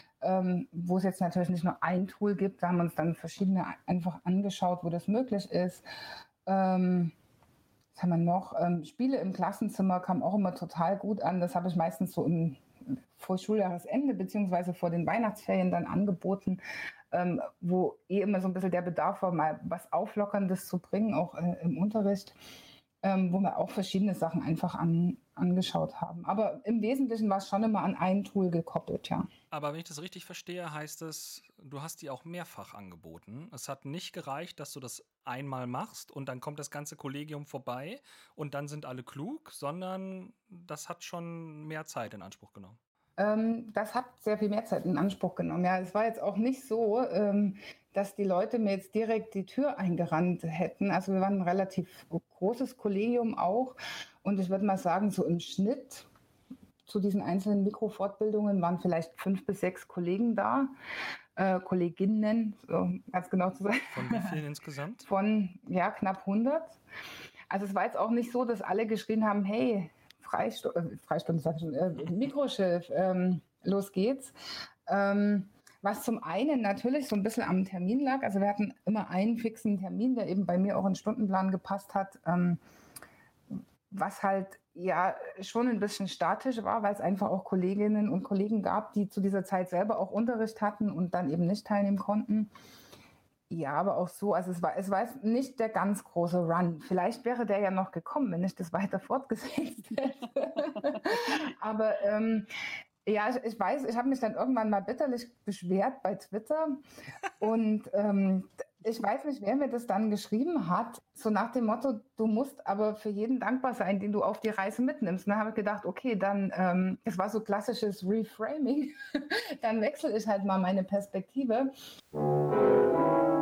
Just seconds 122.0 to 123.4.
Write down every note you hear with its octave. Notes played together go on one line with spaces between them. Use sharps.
D2
E2 C3 G#3 C4 F#4 B4
D#3 C#4 E4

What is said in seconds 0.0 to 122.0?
ähm, wo es jetzt natürlich nicht nur ein Tool gibt. Da haben wir uns dann verschiedene einfach angeschaut, wo das möglich ist. Ähm, was haben wir noch? Ähm, Spiele im Klassenzimmer kamen auch immer total gut an. Das habe ich meistens so im vor Schuljahresende beziehungsweise vor den Weihnachtsferien dann angeboten, ähm, wo eh immer so ein bisschen der Bedarf war, mal was Auflockerndes zu bringen, auch äh, im Unterricht ähm, wo wir auch verschiedene Sachen einfach an, angeschaut haben. Aber im Wesentlichen war es schon immer an ein Tool gekoppelt, ja. Aber wenn ich das richtig verstehe, heißt es, du hast die auch mehrfach angeboten. Es hat nicht gereicht, dass du das einmal machst und dann kommt das ganze Kollegium vorbei und dann sind alle klug, sondern das hat schon mehr Zeit in Anspruch genommen. Ähm, das hat sehr viel mehr Zeit in Anspruch genommen. Ja, es war jetzt auch nicht so, ähm, dass die Leute mir jetzt direkt die Tür eingerannt hätten. Also wir waren ein relativ großes Kollegium auch. Und ich würde mal sagen, so im Schnitt zu diesen einzelnen Mikrofortbildungen waren vielleicht fünf bis sechs Kollegen da, äh, Kolleginnen, so ganz genau zu sein. Von wie vielen insgesamt? Von ja, knapp 100. Also es war jetzt auch nicht so, dass alle geschrien haben, hey, Freistunde, äh, Freistunde sag schon, äh, Mikroschiff, ähm, los geht's. Ähm, was zum einen natürlich so ein bisschen am Termin lag. Also wir hatten immer einen fixen Termin, der eben bei mir auch in Stundenplan gepasst hat. Ähm, was halt ja schon ein bisschen statisch war, weil es einfach auch Kolleginnen und Kollegen gab, die zu dieser Zeit selber auch Unterricht hatten und dann eben nicht teilnehmen konnten. Ja, aber auch so, also es war, es war nicht der ganz große Run. Vielleicht wäre der ja noch gekommen, wenn ich das weiter fortgesetzt hätte. aber ähm, ja, ich, ich weiß, ich habe mich dann irgendwann mal bitterlich beschwert bei Twitter und ähm, ich weiß nicht, wer mir das dann geschrieben hat, so nach dem Motto, du musst aber für jeden dankbar sein, den du auf die Reise mitnimmst. Und dann habe ich gedacht, okay, dann, ähm, es war so klassisches Reframing, dann wechsle ich halt mal meine Perspektive